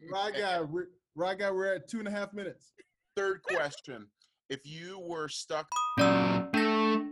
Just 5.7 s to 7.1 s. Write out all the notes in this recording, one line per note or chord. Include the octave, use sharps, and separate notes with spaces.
B5 D#6
A#2 F#3 C#4 D5 E6
A3 D4 A#6